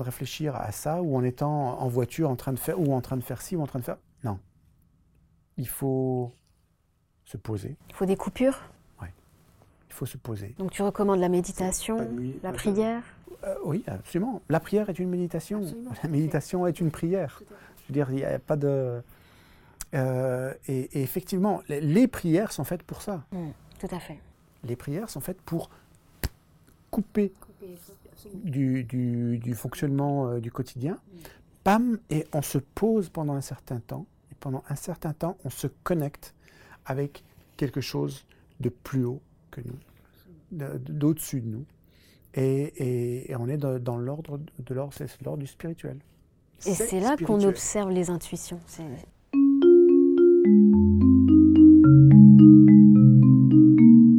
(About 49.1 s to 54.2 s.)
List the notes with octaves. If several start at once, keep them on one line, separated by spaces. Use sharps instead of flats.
C#4
F4
C#4
F4
G#3
F2
C4
D#4
D#4
C#3
G#3
D#4
G#3
C3
C4
D#4
A#3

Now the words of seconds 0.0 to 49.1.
de réfléchir à ça, ou en étant en voiture, en train de faire, ou en train de faire ci, ou en train de faire. Non. Il faut se poser. Il faut des coupures. Il faut se poser. Donc tu recommandes la méditation, la prière? Euh, oui, absolument. La prière est une méditation. Absolument, La méditation est une prière. Je veux dire, il n'y a pas de. Euh, et, et effectivement, les, les prières sont faites pour ça. Hmm, tout à fait. Les prières sont faites pour couper du, du, du fonctionnement euh, du quotidien. Pam, et on se pose pendant un certain temps. Et pendant un certain temps, on se connecte avec quelque chose de plus haut que nous, de- d'au-dessus de nous. Et, et, et on est dans, dans l'ordre de l'ordre, c'est l'ordre du spirituel. Et c'est là qu'on observe les intuitions.